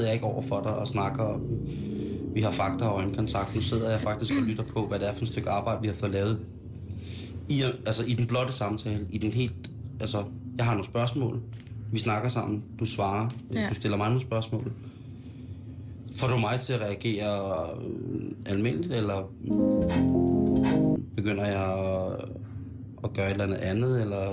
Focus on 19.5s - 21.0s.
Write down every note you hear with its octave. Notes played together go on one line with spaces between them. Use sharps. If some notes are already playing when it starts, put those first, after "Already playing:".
Already playing: A#2 G#3 D#4
C4
F2
C3
F4
G#3
C3
D#3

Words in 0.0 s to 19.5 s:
jeg ikke over for dig og snakker, og vi har fakta og øjenkontakt. Nu sidder jeg faktisk og lytter på, hvad det er for et stykke arbejde, vi har fået lavet. I, altså i den blotte samtale, i den helt, altså jeg har nogle spørgsmål, vi snakker sammen, du svarer, Ja. du stiller mig nogle spørgsmål. Får du mig til at reagere øh, almindeligt, eller